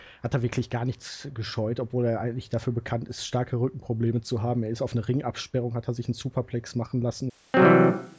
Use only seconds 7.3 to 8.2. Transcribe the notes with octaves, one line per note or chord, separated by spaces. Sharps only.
C3 E3 F#3 G3 C4